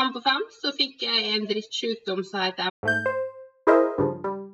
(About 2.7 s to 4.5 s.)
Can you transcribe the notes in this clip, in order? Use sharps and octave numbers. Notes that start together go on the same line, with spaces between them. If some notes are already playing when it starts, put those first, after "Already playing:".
G#2 A3 G6
C5
E4 G#4 A#4 C5 D#5 E5
G2 C#3 F3
G3